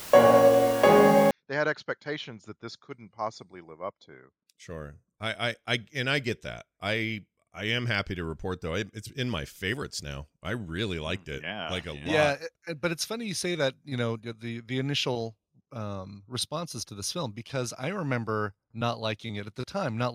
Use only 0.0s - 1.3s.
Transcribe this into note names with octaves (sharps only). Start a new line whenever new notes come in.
A#2 A#3 C#4 C#5 F#5
D#3 G#3 C#4 G#4 C#5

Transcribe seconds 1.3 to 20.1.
they had expectations that this couldn't possibly live up to Sure. I, I, I, and I get that. I, I am happy to report though. It, it's in my favorites now. I really liked it. Yeah, Like a yeah. lot. Yeah, but it's funny you say that. You know, the the initial um, responses to this film because I remember not liking it at the time, not